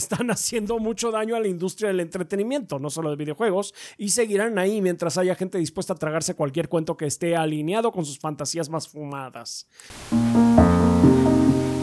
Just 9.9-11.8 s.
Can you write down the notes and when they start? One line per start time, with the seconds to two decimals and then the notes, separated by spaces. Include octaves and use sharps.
10.12 A#2
10.35 A#3
10.58 F2
10.80 A#3
11.03 C3
11.26 D#4
11.49 C3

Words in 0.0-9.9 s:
están haciendo mucho daño a la industria del entretenimiento, no solo de videojuegos, y seguirán ahí mientras haya gente dispuesta a tragarse cualquier cuento que esté alineado con sus fantasías más fumadas.